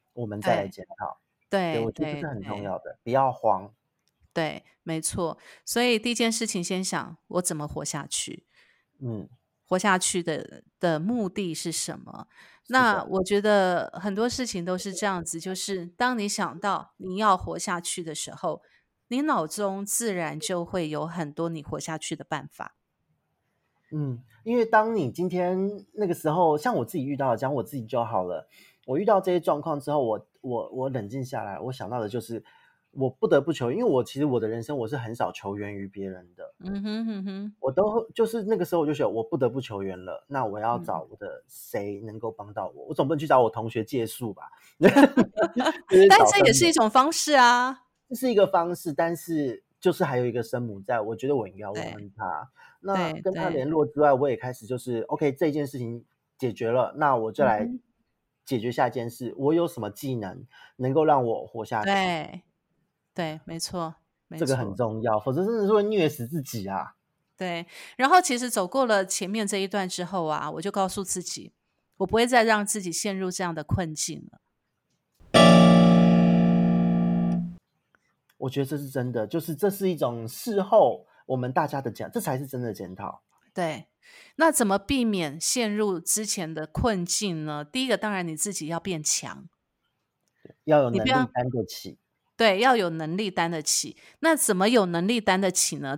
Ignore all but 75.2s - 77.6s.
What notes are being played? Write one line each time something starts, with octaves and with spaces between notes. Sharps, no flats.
A#1 D#3 C#4 D5 E5 C#6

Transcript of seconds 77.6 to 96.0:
我觉得这是真的，就是这是一种事后我们大家的检，这才是真的检讨。对，那怎么避免陷入之前的困境呢？第一个，当然你自己要变强，要有能力担得起。对，要有能力担得起。那怎么有能力担得起呢？